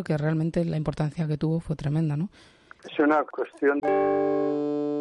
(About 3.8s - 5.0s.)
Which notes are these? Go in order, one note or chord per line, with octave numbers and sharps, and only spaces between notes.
D3 G4 D5 G5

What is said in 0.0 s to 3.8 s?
que realmente la importancia que tuvo fue tremenda, ¿no? es una cuestión